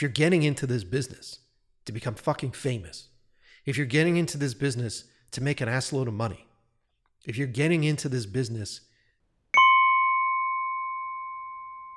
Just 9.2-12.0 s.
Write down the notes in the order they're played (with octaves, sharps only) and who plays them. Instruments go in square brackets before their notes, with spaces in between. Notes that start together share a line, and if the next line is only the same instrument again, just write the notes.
[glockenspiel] C6 C#7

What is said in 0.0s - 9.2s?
you're getting into this business to become fucking famous, if you're getting into this business to make an assload of money, if you're getting into this business